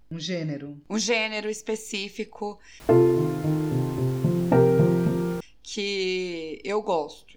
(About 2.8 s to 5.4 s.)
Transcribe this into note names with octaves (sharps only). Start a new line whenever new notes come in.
C3 F4 A4
D#3
D#3
C3
C3
F3
C3 G4 A#4
F3
F3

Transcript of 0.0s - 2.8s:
Um gênero. Um gênero específico